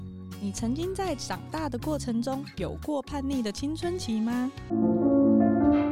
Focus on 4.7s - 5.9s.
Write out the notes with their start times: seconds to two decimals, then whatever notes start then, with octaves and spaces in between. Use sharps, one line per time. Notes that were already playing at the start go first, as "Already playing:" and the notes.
Already playing: A2 C#4 F4
4.82 F3
5.02 C#4
5.21 A2
5.40 F4
5.60 D4